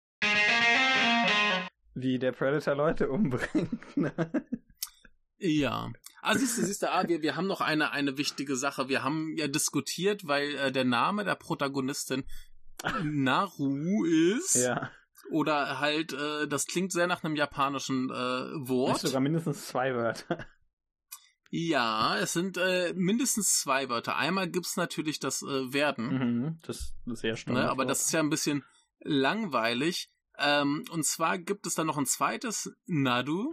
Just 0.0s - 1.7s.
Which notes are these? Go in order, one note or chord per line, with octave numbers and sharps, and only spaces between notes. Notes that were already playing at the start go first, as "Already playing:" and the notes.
G#3
G#3
A#3
A#3
C4
G#3
A#3
F#3
G#3
F#3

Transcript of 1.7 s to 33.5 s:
wie der Predator Leute umbringt. Ne? Ja. Ah, siehst du, siehst du, ah, wir, wir haben noch eine, eine wichtige Sache. Wir haben ja diskutiert, weil äh, der Name der Protagonistin Naru ist. Ja. Oder halt, äh, das klingt sehr nach einem japanischen äh, Das Wort. ist sogar mindestens zwei Wörter. Ja, es sind äh, mindestens zwei Wörter. Einmal gibt's natürlich das äh, Werden, Mhm, das ist sehr stark. ne, aber das ist ja ein bisschen langweilig. Ähm, und zwar gibt es dann noch ein zweites Nadu.